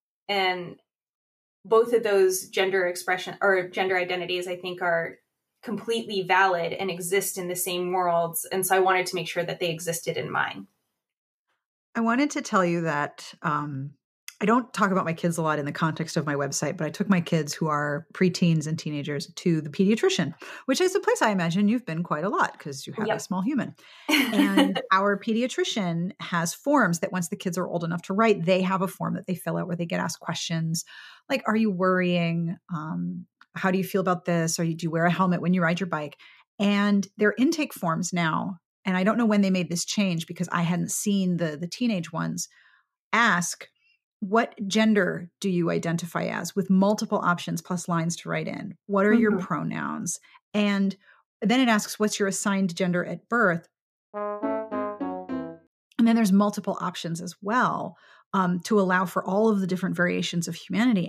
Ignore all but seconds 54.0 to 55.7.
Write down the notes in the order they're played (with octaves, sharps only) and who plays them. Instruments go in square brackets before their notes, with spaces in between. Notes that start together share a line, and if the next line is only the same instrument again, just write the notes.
[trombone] G#3
[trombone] A3 [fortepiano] C#4
[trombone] G#3 [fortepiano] C4
[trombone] F#3 [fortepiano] C#4
[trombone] E3 [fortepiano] C4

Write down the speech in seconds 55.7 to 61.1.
And then there's multiple options as well um, to allow for all of the different variations of humanity.